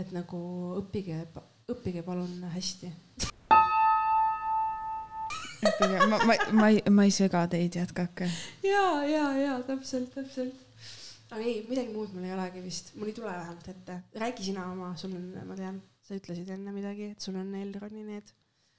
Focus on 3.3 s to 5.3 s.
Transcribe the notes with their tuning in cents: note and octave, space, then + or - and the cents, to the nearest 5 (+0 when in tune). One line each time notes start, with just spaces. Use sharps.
A5 +0 D#6 +35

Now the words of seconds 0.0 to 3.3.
et nagu õppige, õppige palun hästi